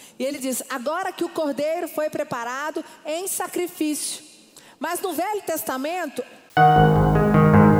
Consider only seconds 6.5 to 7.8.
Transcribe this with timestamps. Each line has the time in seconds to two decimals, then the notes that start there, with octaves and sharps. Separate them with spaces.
6.57 D#3 F#5
6.76 G#1
6.96 G#2
7.15 G#3
7.34 D#3
7.54 G#2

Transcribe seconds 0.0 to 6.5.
E ele diz: agora que o Cordeiro foi preparado em sacrifício. Mas no Velho Testamento,